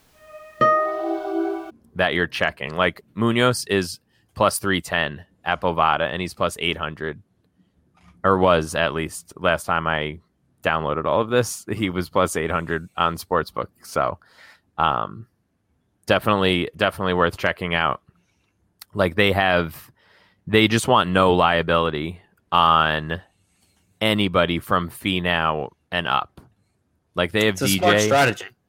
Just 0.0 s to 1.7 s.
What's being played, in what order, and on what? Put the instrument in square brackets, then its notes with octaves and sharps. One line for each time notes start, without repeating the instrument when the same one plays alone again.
[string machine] D#5
[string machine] E4 G4 F#5 [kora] D#5